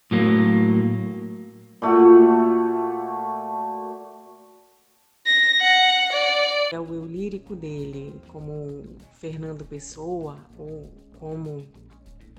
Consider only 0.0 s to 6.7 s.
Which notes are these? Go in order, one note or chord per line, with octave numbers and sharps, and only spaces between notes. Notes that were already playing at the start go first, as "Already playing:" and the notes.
A2 F#3 A#3
A#2 A3 F#4
A#6
F#5
D5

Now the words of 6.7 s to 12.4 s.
é o eu lírico dele, como Fernando Pessoa ou como